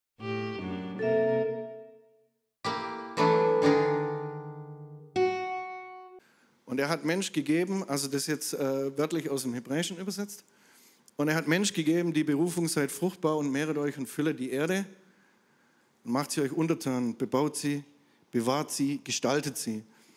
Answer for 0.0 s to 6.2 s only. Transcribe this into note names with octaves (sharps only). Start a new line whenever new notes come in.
A2 G4
F#2 D4
C3 A#3 A4 A#4 E5
A#3 E4 G4
E3 F#3 A3 B3 D4 E4
D3 D#3 D4 G#4 A#4
F#4